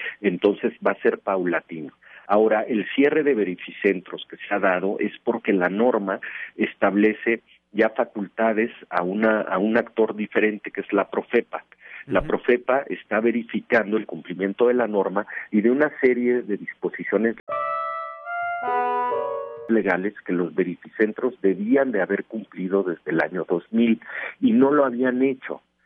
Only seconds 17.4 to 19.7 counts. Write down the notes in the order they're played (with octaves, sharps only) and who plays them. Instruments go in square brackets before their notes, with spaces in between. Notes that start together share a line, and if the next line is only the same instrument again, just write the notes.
[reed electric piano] D5 D6 [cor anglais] E5
[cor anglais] F5
[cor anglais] B3 [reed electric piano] G#4 F#5
[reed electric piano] A#4 D5 [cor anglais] C#5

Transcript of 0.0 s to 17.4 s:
Entonces va a ser paulatino. Ahora, el cierre de verificentros que se ha dado es porque la norma establece ya facultades a, una, a un actor diferente que es la Profepa. La Profepa está verificando el cumplimiento de la norma y de una serie de disposiciones